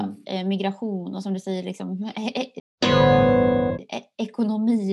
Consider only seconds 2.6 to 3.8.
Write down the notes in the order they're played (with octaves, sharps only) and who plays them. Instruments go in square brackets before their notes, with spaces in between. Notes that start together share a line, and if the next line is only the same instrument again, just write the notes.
[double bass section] A1 G2 D3 [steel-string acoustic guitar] E2 C5 C#5 [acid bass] B3